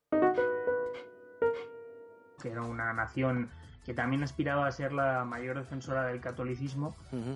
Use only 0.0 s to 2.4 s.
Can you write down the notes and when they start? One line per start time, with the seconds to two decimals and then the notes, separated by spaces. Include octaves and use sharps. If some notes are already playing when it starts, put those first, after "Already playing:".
0.12 D#4
0.22 F#4
0.38 B4
0.67 B4
1.42 A#4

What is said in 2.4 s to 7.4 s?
que era una nación que también aspiraba a ser la mayor defensora del catolicismo